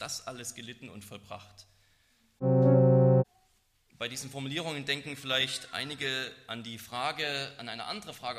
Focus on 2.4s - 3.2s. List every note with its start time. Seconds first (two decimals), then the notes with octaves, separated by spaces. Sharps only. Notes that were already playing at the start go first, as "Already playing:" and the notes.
Already playing: C3 F#3 C4
2.64 C#4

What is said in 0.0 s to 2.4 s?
das alles gelitten und vollbracht.